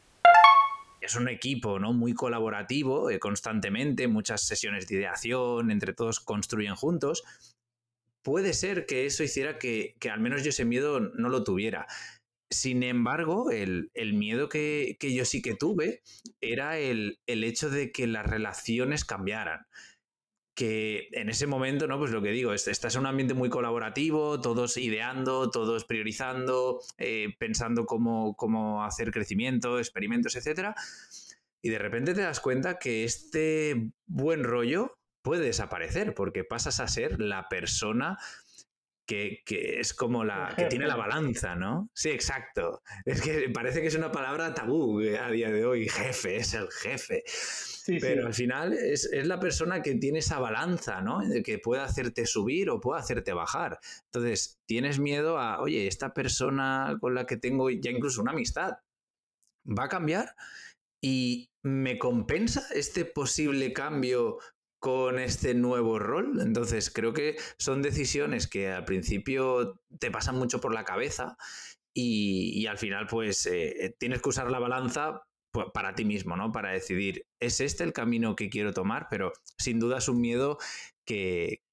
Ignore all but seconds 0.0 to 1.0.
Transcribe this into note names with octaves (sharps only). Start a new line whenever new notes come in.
F5
A5
C#6